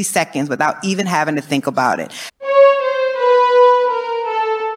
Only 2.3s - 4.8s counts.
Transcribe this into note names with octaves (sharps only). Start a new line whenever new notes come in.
C#5
C5
B4
A#4
A4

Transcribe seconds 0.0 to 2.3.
seconds without even having to think about it.